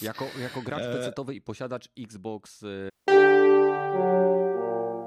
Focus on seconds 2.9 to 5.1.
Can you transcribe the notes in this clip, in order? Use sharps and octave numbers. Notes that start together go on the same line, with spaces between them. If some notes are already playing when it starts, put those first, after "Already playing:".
D3 G4
F#3
A#2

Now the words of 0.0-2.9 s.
Jako, jako gracz e... PC-owy i posiadacz Xbox, e,